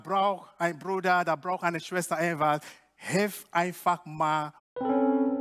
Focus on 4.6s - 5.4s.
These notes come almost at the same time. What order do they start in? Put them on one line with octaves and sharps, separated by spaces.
B4 C4 A4 C#4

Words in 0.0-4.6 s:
braucht ein Bruder, da braucht eine Schwester etwas, helf einfach mal,